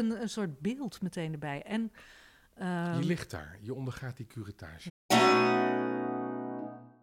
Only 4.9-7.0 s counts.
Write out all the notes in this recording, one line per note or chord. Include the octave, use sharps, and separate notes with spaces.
B2 A3 C#4 D#4 F#5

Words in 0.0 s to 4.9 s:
een, een soort beeld meteen erbij. En, uh, je ligt daar, je ondergaat die curatage.